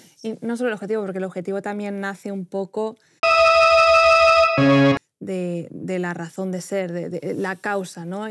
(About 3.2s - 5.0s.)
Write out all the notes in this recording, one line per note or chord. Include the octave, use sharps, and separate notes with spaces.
E5 D#6
C#3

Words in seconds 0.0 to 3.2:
Y no solo el objetivo, porque el objetivo también nace un poco